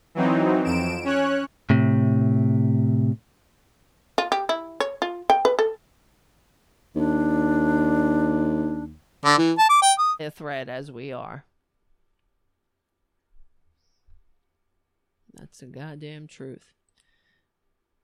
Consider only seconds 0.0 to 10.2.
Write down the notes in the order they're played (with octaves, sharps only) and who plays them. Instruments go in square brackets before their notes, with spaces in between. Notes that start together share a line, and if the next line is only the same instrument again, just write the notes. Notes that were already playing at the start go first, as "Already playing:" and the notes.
[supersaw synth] E3 F#3 C4 D#4
F2 D7 E7
C#4 C#5 F#6
[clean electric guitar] A2 C3
[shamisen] F4
G4
E4
C#5
F4
G5
B4
A4
[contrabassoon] D#2 [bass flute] D4
[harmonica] D3
E3
A5
D6
G5
D#6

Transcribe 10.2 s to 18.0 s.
a thread as we are. That's the goddamn truth.